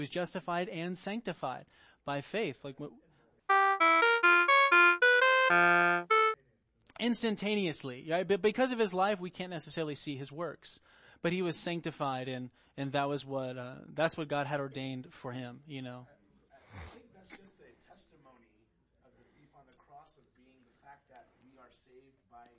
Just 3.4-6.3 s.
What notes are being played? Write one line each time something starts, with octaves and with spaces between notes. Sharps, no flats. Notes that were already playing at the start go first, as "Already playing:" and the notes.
G4
E4
A#4
F4
C#5
F4
B4
C5
F3
A4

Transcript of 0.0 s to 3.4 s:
was justified and sanctified by faith. Like